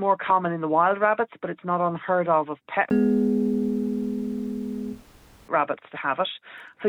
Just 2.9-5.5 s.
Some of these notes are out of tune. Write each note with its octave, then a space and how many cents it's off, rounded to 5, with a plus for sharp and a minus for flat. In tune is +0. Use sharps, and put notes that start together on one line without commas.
G#3 +0 B3 +0 G#4 +0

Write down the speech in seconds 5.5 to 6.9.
rabbits to have it. So